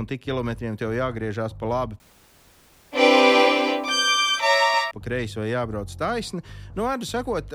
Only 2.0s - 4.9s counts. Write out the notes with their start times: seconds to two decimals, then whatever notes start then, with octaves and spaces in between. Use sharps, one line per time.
2.95 C4 D4 E4 G4 B4 D6
3.88 D6 G6
4.41 C#5 E5 A#5 D6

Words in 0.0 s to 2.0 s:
un tik kilometriem tev jāgriežās pa labi,